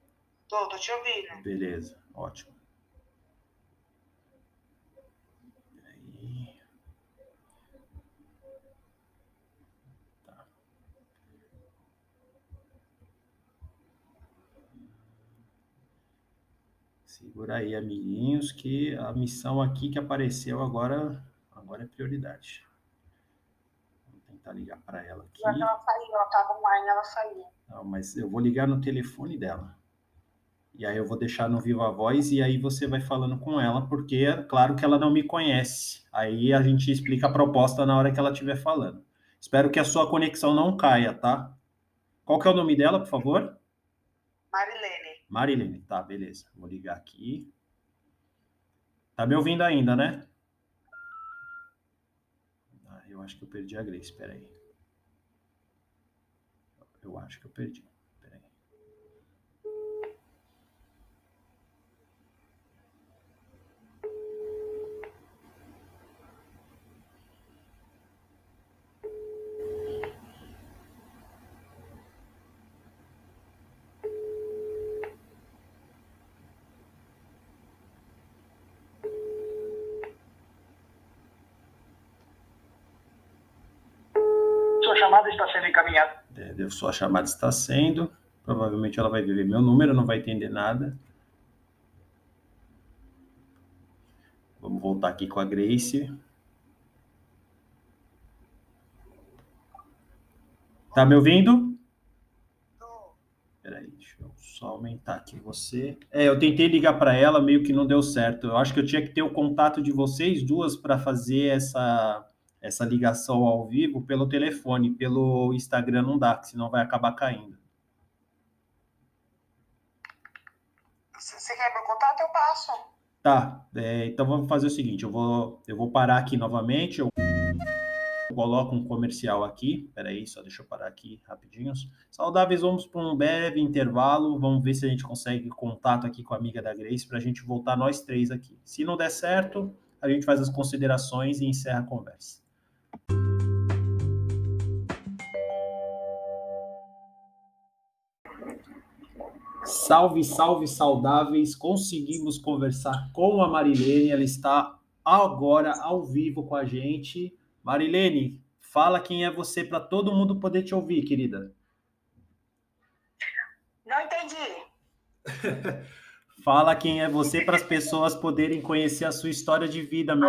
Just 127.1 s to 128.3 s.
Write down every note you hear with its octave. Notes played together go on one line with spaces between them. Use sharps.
F1 F2 D3 F3 B3 D#5
F5
D#5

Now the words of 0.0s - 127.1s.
Tô, tô te ouvindo. Beleza, ótimo. Tá. Segura aí, amiguinhos, que a missão aqui que apareceu agora, agora é prioridade. Vou tentar ligar para ela aqui. ela saiu, ela estava online, ela saiu. Não, mas eu vou ligar no telefone dela. E aí eu vou deixar no Viva Voz e aí você vai falando com ela, porque é claro que ela não me conhece. Aí a gente explica a proposta na hora que ela estiver falando. Espero que a sua conexão não caia, tá? Qual que é o nome dela, por favor? Marilene. Marilene, tá, beleza. Vou ligar aqui. Tá me ouvindo ainda, né? Ah, eu acho que eu perdi a Grace, espera aí. Eu acho que eu perdi. chamada está sendo encaminhada. É, sua chamada está sendo. Provavelmente ela vai ver meu número, não vai entender nada. Vamos voltar aqui com a Grace. Tá me ouvindo? Peraí, deixa eu só aumentar aqui você. É, eu tentei ligar para ela, meio que não deu certo. Eu acho que eu tinha que ter o contato de vocês duas para fazer essa essa ligação ao vivo pelo telefone, pelo Instagram não dá, senão vai acabar caindo. Você quer meu contato? Eu passo. Tá, é, então vamos fazer o seguinte, eu vou, eu vou parar aqui novamente, eu